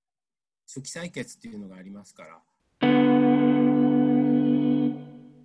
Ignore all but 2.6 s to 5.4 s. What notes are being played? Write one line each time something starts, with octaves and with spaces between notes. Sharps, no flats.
D3 B3